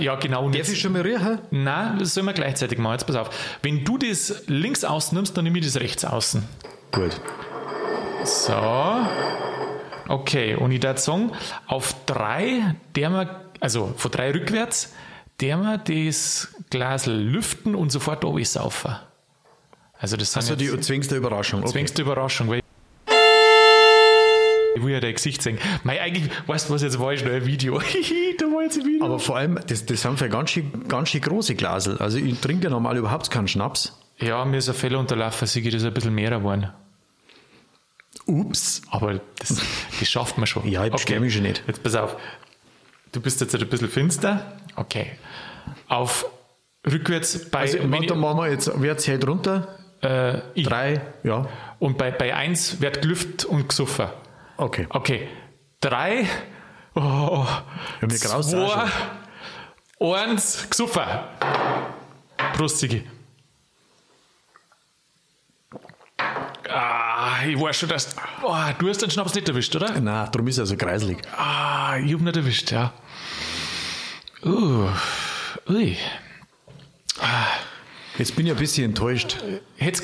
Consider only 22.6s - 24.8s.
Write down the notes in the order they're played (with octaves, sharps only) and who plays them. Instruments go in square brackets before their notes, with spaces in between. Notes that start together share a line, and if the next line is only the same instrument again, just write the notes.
[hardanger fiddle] A4 F5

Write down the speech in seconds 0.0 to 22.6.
ja genau. Darf ich schon mal riechen? Nein, das sollen wir gleichzeitig machen. Jetzt pass auf. Wenn du das links außen nimmst, dann nehme ich das rechts außen. Gut. So. Okay, und ich würde sagen, auf drei, der wir, also von drei rückwärts, der wir das Glas lüften und sofort saufen. Also das sind Also die zwingste Überraschung. Okay. zwingste Überraschung, weil